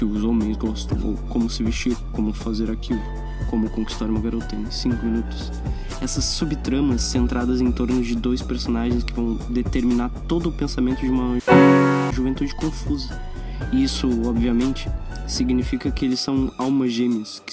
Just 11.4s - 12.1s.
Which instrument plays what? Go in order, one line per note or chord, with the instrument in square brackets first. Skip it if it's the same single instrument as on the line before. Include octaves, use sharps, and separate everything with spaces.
[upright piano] C#3 F#3 C#4 F#4 B4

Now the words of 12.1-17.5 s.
juventude confusa. E isso, obviamente, significa que eles são almas gêmeas que